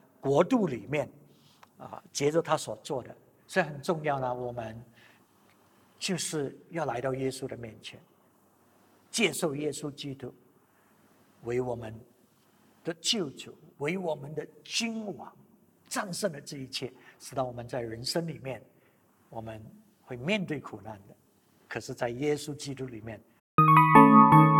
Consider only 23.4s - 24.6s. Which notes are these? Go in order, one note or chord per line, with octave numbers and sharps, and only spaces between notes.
D#3 D#6
C#6
B5 D#6
A3 C#4 A5 C#6
D#3 A5 C#6